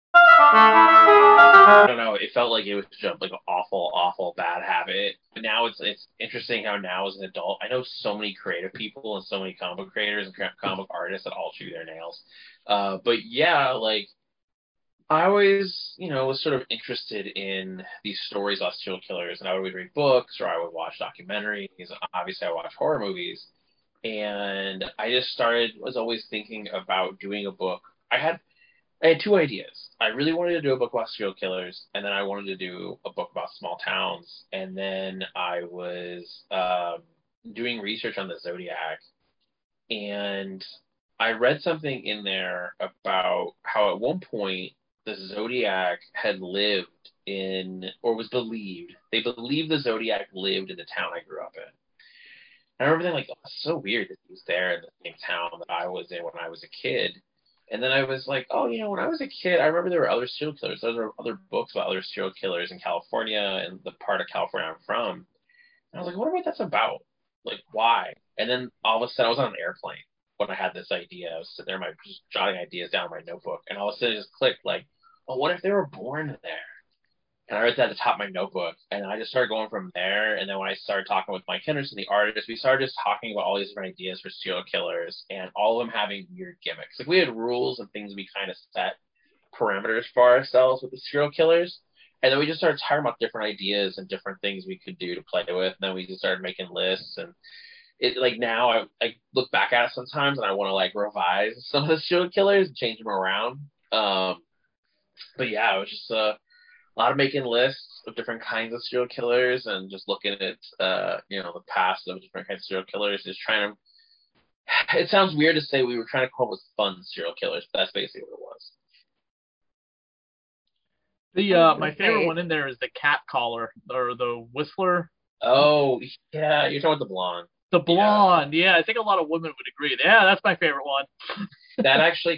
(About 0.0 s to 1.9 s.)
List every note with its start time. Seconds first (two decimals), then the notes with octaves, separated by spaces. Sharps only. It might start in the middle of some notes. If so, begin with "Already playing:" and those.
0.15 F5
0.28 E5
0.39 D4
0.54 A3
0.75 E4
0.88 E5
1.07 G#4
1.19 D4
1.38 F5
1.53 G4
1.67 G#3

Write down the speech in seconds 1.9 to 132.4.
don't know. It felt like it was just like an awful, awful bad habit. But now it's it's interesting how now as an adult, I know so many creative people and so many comic book creators and comic artists that all chew their nails. Uh, but yeah, like I always, you know, was sort of interested in these stories about serial killers, and I would read books or I would watch documentaries. Obviously, I watch horror movies, and I just started was always thinking about doing a book. I had I had two ideas. I really wanted to do a book about serial killers, and then I wanted to do a book about small towns. And then I was um, doing research on the Zodiac, and I read something in there about how at one point the Zodiac had lived in, or was believed, they believed the Zodiac lived in the town I grew up in. And I remember thinking, like, oh, it's so weird that he was there in the same town that I was in when I was a kid and then I was like, oh, you know, when I was a kid, I remember there were other serial killers. There were other books about other serial killers in California and the part of California I'm from. And I was like, what about that's about? Like, why? And then all of a sudden, I was on an airplane when I had this idea. I was sitting there, my just jotting ideas down in my notebook, and all of a sudden, it just clicked. Like, oh, what if they were born there? And I wrote that at the top of my notebook. And I just started going from there. And then when I started talking with Mike Henderson, the artist, we started just talking about all these different ideas for serial killers and all of them having weird gimmicks. Like we had rules and things we kind of set parameters for ourselves with the serial killers. And then we just started talking about different ideas and different things we could do to play with. And then we just started making lists and it like now I, I look back at it sometimes and I want to like revise some of the serial killers and change them around. Um, but yeah, it was just uh a lot of making lists of different kinds of serial killers and just looking at uh, you know the past of different kinds of serial killers. Just trying to. It sounds weird to say we were trying to come up with fun serial killers, but that's basically what it was. The uh, my favorite one in there is the cat caller or the whistler. Oh yeah, you're talking about the blonde. The blonde, yeah. yeah. I think a lot of women would agree. Yeah, that's my favorite one. that actually